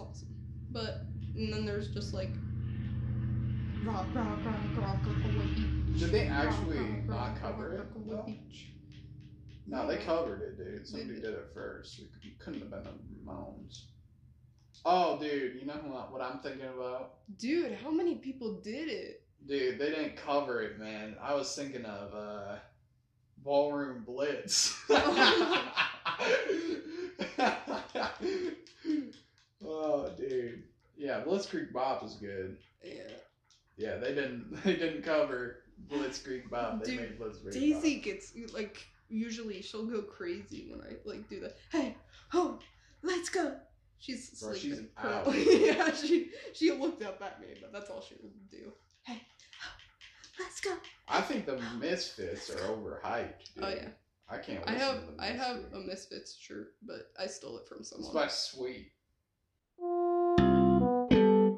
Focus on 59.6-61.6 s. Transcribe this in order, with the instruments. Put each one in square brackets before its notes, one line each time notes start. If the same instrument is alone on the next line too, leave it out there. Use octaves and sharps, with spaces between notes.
[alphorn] F4
[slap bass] C2
[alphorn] B3
[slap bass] G3 A3 B3 [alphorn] A4